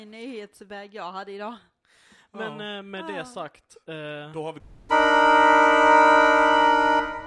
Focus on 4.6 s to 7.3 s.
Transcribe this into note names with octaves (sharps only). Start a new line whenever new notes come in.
D4 D#4 A#4 B5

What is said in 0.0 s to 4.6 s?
nyhetsväg jag hade idag. Men Ja. eh, med det sagt. eh, Då har vi